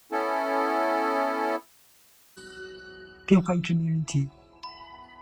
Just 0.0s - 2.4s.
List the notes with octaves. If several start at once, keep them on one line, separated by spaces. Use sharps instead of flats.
B3 C#4 E4 A4